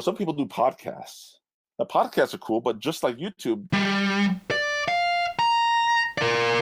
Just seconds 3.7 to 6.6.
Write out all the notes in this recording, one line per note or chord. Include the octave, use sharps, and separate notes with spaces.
G3
D5
F5
A#5
A#4 D5